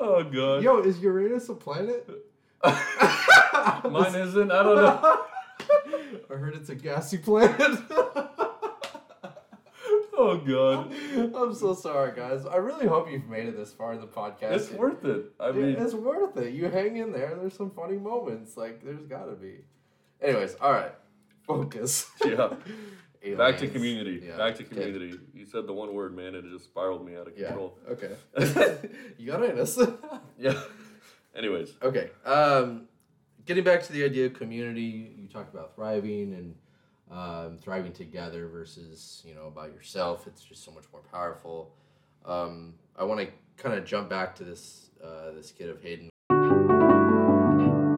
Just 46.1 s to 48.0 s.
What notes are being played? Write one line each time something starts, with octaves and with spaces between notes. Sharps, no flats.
D3 F#4
G2 G4
A3 F#4
E4
G2 F#4
A3
G2
D3
D3